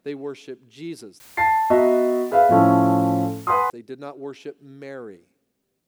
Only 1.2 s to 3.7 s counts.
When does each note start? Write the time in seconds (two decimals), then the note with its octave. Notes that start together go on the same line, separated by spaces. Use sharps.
1.37 A5 A6 C7
1.70 B3 F#4 D#5 E5 A#5
2.31 G#4 B4 E5 F5
2.49 A2 F3 A3 C#4 E4
3.47 B4 F#5 G#5 A#5 C6 D#6